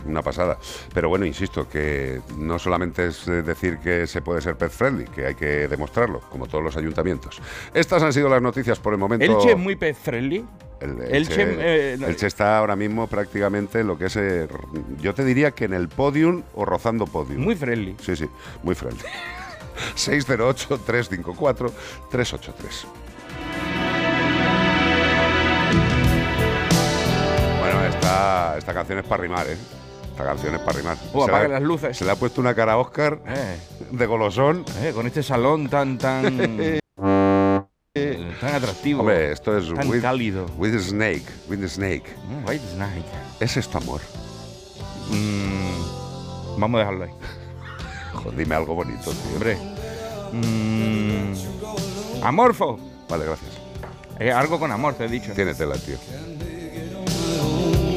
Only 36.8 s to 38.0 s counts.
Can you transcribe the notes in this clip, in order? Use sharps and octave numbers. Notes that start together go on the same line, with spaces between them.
G2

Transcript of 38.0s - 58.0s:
tan atractivo. Hombre, esto es tan with, cálido. with the snake, with the snake. Mm, White Snake. ¿Es esto amor? Mm, vamos a dejarlo ahí. Joder, dime algo bonito, tío. Hombre. Mm, amorfo. Vale, gracias. Eh, algo con amor, te he dicho. Tiene tela, tío.